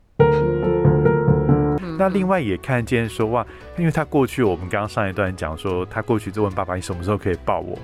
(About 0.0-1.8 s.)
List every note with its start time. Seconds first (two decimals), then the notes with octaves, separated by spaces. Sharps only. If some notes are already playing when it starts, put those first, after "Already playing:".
0.19 D2 A#4
0.42 F3
0.62 F3 A4
0.85 D2
1.05 D2 A#4
1.28 D2
1.49 D3